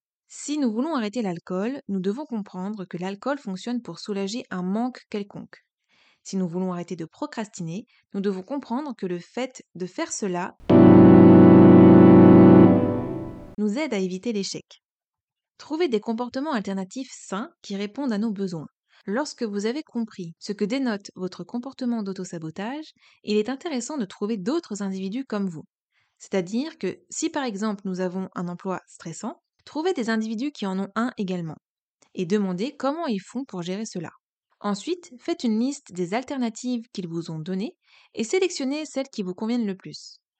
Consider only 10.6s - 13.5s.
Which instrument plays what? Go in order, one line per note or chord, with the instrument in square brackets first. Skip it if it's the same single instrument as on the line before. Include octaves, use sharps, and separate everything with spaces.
[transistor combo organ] G#2 C3 F#3 B3 D4 E4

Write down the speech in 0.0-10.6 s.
Si nous voulons arrêter l'alcool, nous devons comprendre que l'alcool fonctionne pour soulager un manque quelconque. Si nous voulons arrêter de procrastiner, nous devons comprendre que le fait de faire cela